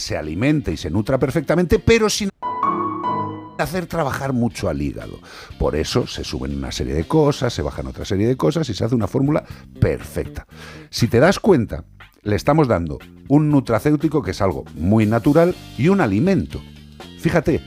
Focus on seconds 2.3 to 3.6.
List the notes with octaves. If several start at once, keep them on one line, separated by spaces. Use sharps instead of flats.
B5
G#2 F3 C#6
G#2 D#3 B5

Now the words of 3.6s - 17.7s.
hacer trabajar mucho al hígado. Por eso se suben una serie de cosas, se bajan otra serie de cosas y se hace una fórmula perfecta. Si te das cuenta, le estamos dando un nutracéutico que es algo muy natural y un alimento. Fíjate,